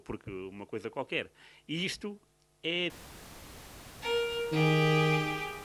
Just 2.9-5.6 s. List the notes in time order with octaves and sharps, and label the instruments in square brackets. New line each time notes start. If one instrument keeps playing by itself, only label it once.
[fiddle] A#4
[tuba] D#3 [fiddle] G4 G#4